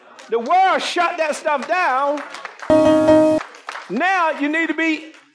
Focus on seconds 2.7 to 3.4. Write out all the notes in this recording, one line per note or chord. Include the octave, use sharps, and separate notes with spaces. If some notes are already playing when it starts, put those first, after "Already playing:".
Already playing: C#4 D#4
D#4
D#4